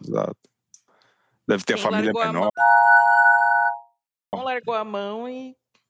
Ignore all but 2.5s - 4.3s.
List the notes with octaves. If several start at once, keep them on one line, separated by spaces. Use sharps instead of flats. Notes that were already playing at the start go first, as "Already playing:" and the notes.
F5 G#5 A#5 F#6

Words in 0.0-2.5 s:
Exato. Deve ter a família largou menor.